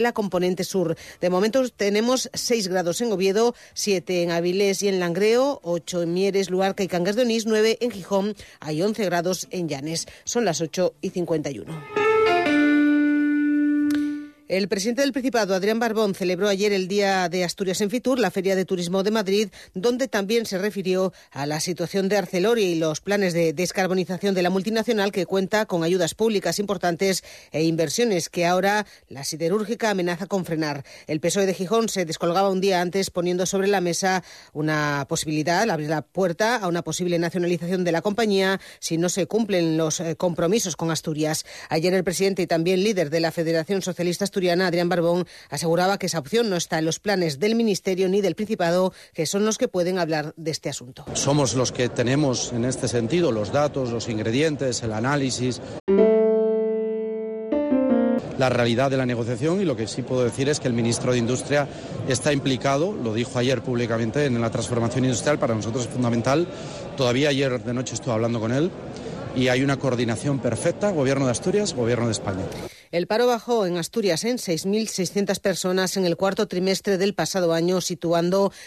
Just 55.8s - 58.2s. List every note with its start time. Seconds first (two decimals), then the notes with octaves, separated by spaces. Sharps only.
55.88 G3
55.98 A3
57.52 D4
57.71 C4
57.90 A#3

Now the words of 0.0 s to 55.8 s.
la componente sur. De momento tenemos 6 grados en Oviedo, 7 en Avilés y en Langreo, 8 en Mieres, Luarca y Cangas de Onís, 9 en Gijón, hay 11 grados en Llanes. Son las 8 y 51. El presidente del Principado, Adrián Barbón, celebró ayer el Día de Asturias en Fitur, la Feria de Turismo de Madrid, donde también se refirió a la situación de Arcelor y los planes de descarbonización de la multinacional que cuenta con ayudas públicas importantes e inversiones que ahora la siderúrgica amenaza con frenar. El PSOE de Gijón se descolgaba un día antes poniendo sobre la mesa una posibilidad, abrir la puerta a una posible nacionalización de la compañía si no se cumplen los eh, compromisos con Asturias. Ayer el presidente y también líder de la Federación Socialista Asturiana Adrián Barbón, aseguraba que esa opción no está en los planes del Ministerio ni del Principado, que son los que pueden hablar de este asunto. Somos los que tenemos en este sentido los datos, los ingredientes, el análisis,